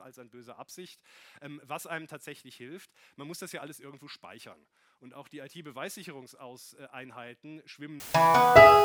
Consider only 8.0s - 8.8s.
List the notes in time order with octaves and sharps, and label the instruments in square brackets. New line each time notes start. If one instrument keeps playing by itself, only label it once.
[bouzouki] E3
B3
[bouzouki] G#4 [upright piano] E5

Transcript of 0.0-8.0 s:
als an böser Absicht. Ähm, was einem tatsächlich hilft, man muss das ja alles irgendwo speichern. Und auch die IT-Beweissicherungseinheiten schwimmen